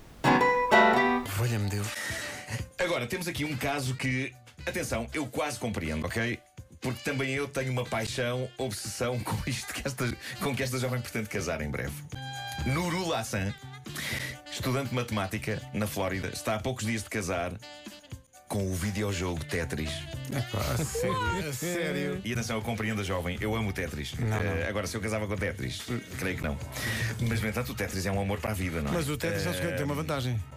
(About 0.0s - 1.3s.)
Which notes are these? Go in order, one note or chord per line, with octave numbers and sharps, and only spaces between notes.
D#3 F#3 G#3 B3 C#4
B4
G3 A3 F#4 B4 E5 F5
B3 G4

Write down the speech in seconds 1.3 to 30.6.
Valha-me Deus. Agora, temos aqui um caso que, atenção, eu quase compreendo, ok? Porque também eu tenho uma paixão, obsessão com isto que esta, com que esta jovem pretende casar em breve. Nuru Lassan, estudante de matemática na Flórida, está há poucos dias de casar com o videojogo Tetris. Epá, a sério. E atenção, eu compreendo a jovem, eu amo o Tetris. Não, Eh, não. agora, se eu casava com o Tetris, creio que não. Mas, no entanto, o Tetris é um amor para a vida, não é? Mas o Tetris Eh, tem uma vantagem.